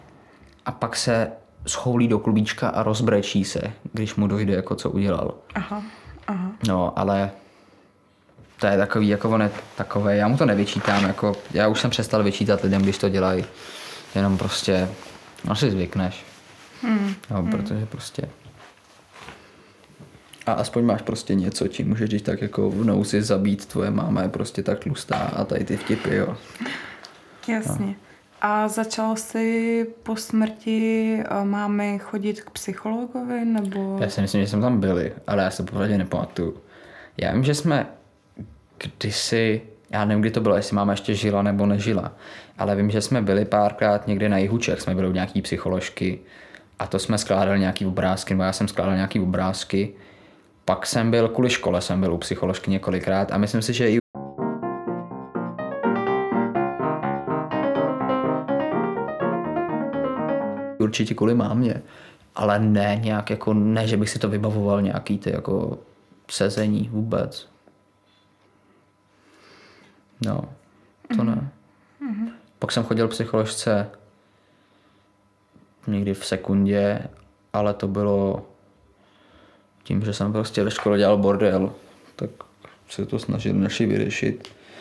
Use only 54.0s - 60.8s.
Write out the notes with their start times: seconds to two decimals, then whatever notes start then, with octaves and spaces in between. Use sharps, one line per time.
54.15 C#2
54.38 C3 D#3 G3 A#3
54.62 C2 F4
54.87 A#2 F3
55.11 C2
55.35 A#2 F3
55.58 C2 D#5
55.71 C#5
55.83 A#2 G3 A#3 A#4
55.96 G4
56.07 C2 G4
56.32 A#2 G3 A#3
56.55 C#2 F4
56.79 C3 D#3
57.03 C#2
57.27 C3 D#3
57.51 C2 D#4
57.63 C#4
57.75 C3 D#3 C#4
57.88 C4
58.00 C2
58.09 C4
58.23 C3 D#3
58.48 C#2 C#4
58.60 D#4
58.71 C#3 F3 A#3 G4
58.84 G4
58.96 C#2 A#4
59.08 D#5
59.20 C#3 F3 A#3 C#5
59.32 F4
59.44 D#2 D#4
59.56 F4
59.68 D#3 D#4
59.73 A#3
59.81 C#4
59.93 D#2 C#4
60.04 C4
60.16 D#3 A#3 D#4
60.29 C#4
60.40 G#2 C#4
60.57 C#4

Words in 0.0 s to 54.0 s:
A pak se schoulí do klubíčka a rozbrečí se, když mu dojde, jako co udělal. Aha, aha. No, ale to je takový, jako on je takové, já mu to nevyčítám, jako já už jsem přestal vyčítat lidem, když to dělají, jenom prostě, no si zvykneš. Hmm. No, protože prostě a aspoň máš prostě něco, čím můžeš když tak jako v nouzi zabít, tvoje máma je prostě tak tlustá a tady ty vtipy, jo. Jasně. A začal jsi po smrti eh, mámy chodit k psychologovi, nebo... Já si myslím, že jsme tam byli, ale já se popravdě nepamatuju. Já vím, že jsme kdysi, já nevím, kdy to bylo, jestli máma ještě žila nebo nežila, ale vím, že jsme byli párkrát někde na jihu Čech, jsme byli u nějaký psycholožky a to jsme skládali nějaký obrázky, nebo já jsem skládal nějaký obrázky. Pak jsem byl kvůli škole, jsem byl u psycholožky několikrát a myslím si, že i